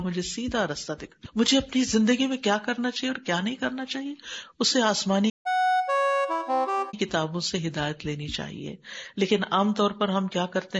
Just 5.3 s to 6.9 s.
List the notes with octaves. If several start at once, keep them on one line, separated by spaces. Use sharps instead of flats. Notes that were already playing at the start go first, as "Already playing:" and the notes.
F#5
C#5
E4
C4
G4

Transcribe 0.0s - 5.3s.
مجھے سیدھا راستہ دکھا مجھے اپنی زندگی میں کیا کرنا چاہیے اور کیا نہیں کرنا چاہیے؟ اسے آسمانی